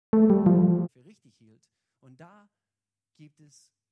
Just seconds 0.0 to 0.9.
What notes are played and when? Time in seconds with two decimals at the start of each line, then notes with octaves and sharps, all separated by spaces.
0.13 A3
0.30 G3
0.46 F3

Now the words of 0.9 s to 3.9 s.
für richtig hielt. Und da gibt es